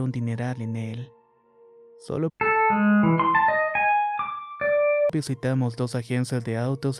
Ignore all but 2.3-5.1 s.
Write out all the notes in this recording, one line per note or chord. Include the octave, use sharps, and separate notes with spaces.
A4
G#3
E3
C6
A5
D#5
G#5
D6
D5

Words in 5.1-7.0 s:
visitamos dos agencias de autos